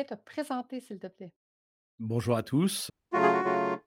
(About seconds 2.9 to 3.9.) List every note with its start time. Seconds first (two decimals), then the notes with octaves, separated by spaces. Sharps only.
3.13 C#3 F#3 A3 F4 F#4
3.23 G#4
3.33 F#4
3.44 C#3 F#3 A3 F4